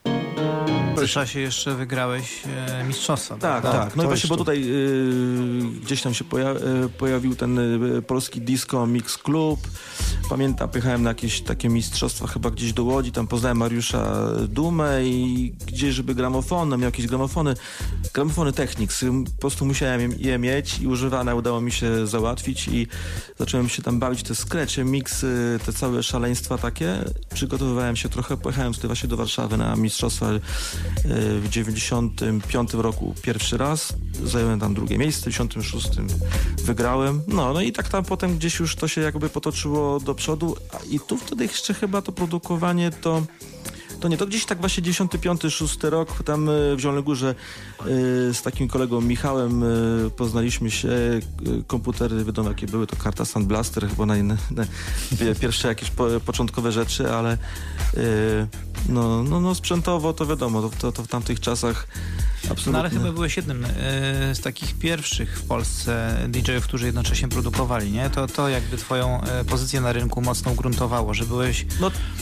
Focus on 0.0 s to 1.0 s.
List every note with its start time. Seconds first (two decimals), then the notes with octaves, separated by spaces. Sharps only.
0.06 C#3 F3 A#3 C#5 D#5 C6
0.21 E3
0.37 D#3 D#4 A4 A#4
0.67 F#2 B2 C#4 D#4 C#5 G#5